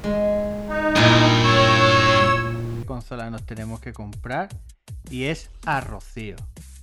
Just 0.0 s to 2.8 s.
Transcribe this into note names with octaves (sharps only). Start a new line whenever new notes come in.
G#3
D#4
G2 A#2 E4 G#5
C#5 E6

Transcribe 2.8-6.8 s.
consola nos tenemos que comprar. Y es a Rocío.